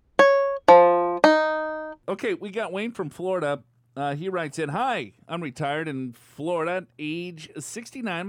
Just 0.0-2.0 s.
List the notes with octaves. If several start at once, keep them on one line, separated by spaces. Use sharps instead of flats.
C#5
F3
D#4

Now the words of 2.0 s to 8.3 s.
Okay, we got Wayne from Florida. Uh, he writes in Hi, I'm retired in Florida, age 69.